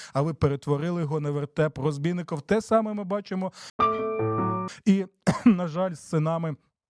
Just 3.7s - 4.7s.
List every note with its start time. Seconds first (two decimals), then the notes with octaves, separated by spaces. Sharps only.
3.79 A3 D6
3.99 A3
4.19 A2
4.38 F#3